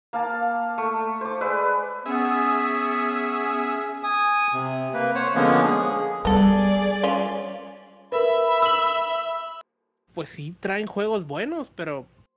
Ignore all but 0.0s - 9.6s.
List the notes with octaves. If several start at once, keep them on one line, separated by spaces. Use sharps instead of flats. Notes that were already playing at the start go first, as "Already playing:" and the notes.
A#3 F5 A5
A3
C5 D6
G#3 B4 D5 E6
B3 C#4 G#4 E5
G#5 D#6
C3
A#3 B4
C5 C#5 F#5
D3 F3 G#3 A#3 B3 C#4
G#4
G3 B3 G#4 A4 D5
C#4 F4
A#4 B4 E5 B5
E6 F#7